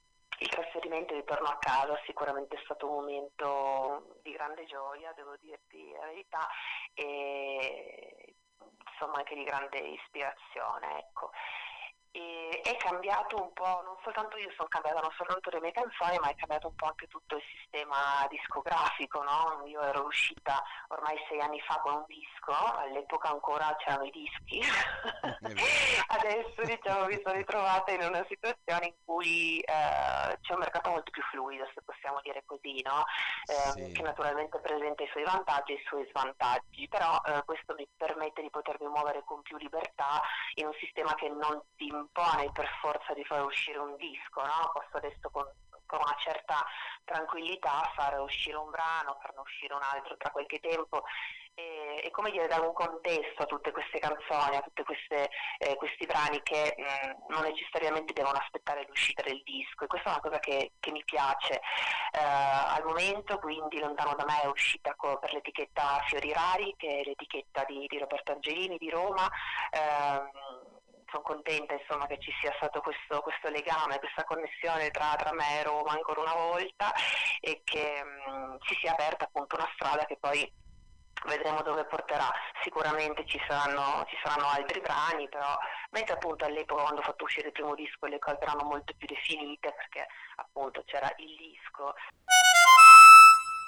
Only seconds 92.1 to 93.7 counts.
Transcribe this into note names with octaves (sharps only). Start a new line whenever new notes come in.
F#5
F#5
F5
C6
E6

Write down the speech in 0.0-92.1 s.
Il trasferimento momento di torno a casa sicuramente è stato un momento di grande gioia, devo dirti la verità, e insomma anche di grande ispirazione. Ecco e è cambiato un po', non soltanto io sono cambiata, non soltanto le mie canzoni, ma è cambiato un po' anche tutto il sistema discografico, no? Io ero uscita ormai sei anni fa con un disco, all'epoca ancora c'erano i dischi, adesso diciamo mi sono ritrovata in una situazione in cui eh, c'è un mercato molto più fluido, se possiamo dire così, no? eh, sì. che naturalmente presenta i suoi vantaggi e i suoi svantaggi, però eh, questo mi permette di potermi muovere con più libertà in un sistema che non ti impone per forza di fare uscire un disco, no? posso adesso con, con, una certa tranquillità fare uscire un brano, farne uscire un altro tra qualche tempo e, e come dire dare un contesto a tutte queste canzoni, a tutti eh, questi brani che mh, mm, non necessariamente devono aspettare l'uscita del disco e questa è una cosa che, che mi piace. Eh, al momento quindi lontano da me è uscita co- per l'etichetta Fiori Rari che è l'etichetta di, di Roberto Angelini di Roma. Eh, sono contenta insomma, che ci sia stato questo, questo legame, questa connessione tra, tra, me e Roma ancora una volta e che mh, mm, si sia aperta appunto una strada che poi vedremo dove porterà. Sicuramente ci saranno, ci saranno, altri brani, però mentre appunto all'epoca quando ho fatto uscire il primo disco le cose erano molto più definite perché appunto c'era il disco,